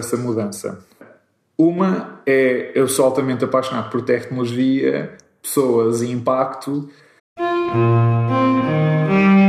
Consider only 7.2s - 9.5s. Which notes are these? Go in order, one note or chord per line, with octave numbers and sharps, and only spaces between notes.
F4
A#2
C4
D#3
G3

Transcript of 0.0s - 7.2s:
essa mudança. Uma é, eu sou altamente apaixonado por tecnologia, pessoas e impacto,